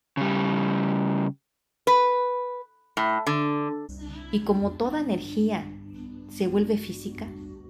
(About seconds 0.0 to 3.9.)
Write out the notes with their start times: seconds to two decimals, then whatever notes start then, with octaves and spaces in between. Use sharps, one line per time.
0.17 C#3 G3
1.87 B4
2.97 A2
3.27 D3